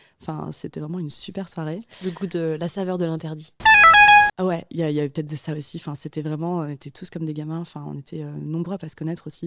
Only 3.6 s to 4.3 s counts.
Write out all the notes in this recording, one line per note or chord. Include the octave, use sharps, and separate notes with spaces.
A5
G#5
E5
G#5
G#5